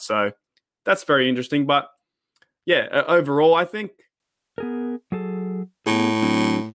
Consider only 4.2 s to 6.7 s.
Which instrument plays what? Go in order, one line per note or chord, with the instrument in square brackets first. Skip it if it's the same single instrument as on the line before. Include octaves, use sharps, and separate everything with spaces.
[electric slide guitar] B3 G#4 A#4
F#3 G#4 A4
[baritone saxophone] A2 [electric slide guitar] B3 G#4
[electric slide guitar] F#3 C4 D4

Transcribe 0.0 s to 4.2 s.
So that's very interesting. But yeah, overall, I think